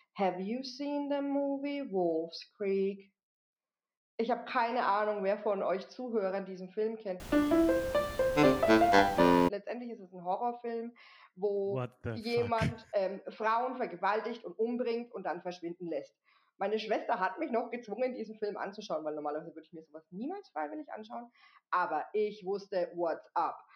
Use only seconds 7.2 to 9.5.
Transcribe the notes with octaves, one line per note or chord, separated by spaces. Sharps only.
D4
E4
C5
D5
C5
D3
C3 D5
E5
A2
F5
G2
G5
F2 D5